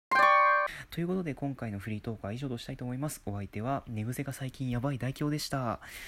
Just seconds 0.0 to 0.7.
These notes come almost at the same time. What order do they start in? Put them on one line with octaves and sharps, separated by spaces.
C6 G5 D5 C#6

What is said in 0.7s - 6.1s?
ということで、今回のフリートークは以上としたいと思います。お相手は、寝癖が最近やばい大凶でした。